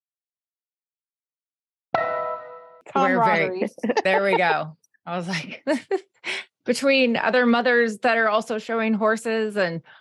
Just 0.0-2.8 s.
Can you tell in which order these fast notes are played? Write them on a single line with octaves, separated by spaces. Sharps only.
E5 D#5 B4